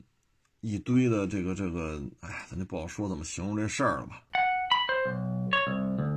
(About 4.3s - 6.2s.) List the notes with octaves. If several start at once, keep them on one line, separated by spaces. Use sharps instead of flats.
F#5
B5
C5
B1
C#5
C2
D2